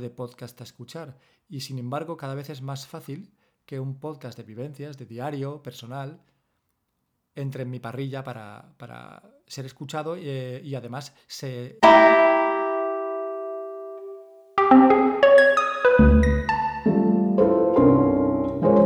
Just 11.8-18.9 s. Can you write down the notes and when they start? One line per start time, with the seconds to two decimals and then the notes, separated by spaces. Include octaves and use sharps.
11.83 E4 G4 A#5
14.58 G4
14.71 C4
14.90 G#4
15.23 C#5
15.38 G#6
15.57 D#6
15.85 B4
15.99 D2
16.23 A#6
16.49 A5
16.86 F3 G3 A3
17.38 E4 F4 A4 B4 C5
17.76 C2 G2 C#4 A#4 C6
18.62 F3 G#3 A#4 C5 C#5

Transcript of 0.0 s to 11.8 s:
de podcasts a escuchar. Y sin embargo, cada vez es más fácil que un podcast de vivencias, de diario, personal, entre en mi parrilla para, ser escuchado eh, y, además se